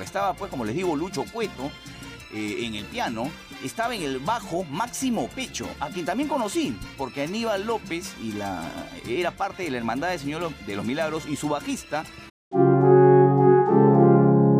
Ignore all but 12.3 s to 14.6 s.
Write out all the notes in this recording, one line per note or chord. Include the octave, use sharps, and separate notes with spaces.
C#3 F#3 F4 G4
F#4 G#4
F#4 G#4
C#3 F3 G#3 G4 A4
F4 G4